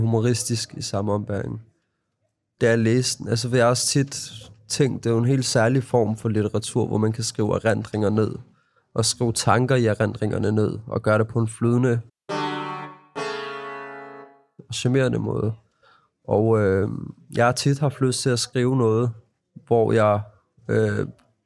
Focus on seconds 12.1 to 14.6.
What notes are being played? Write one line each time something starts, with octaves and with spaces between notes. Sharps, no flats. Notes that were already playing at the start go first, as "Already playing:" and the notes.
D3 F#3 G3
C#3 A3 B3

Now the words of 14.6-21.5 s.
og charmerende måde. Og øh, jeg har tit haft lyst til at skrive noget, hvor jeg øh,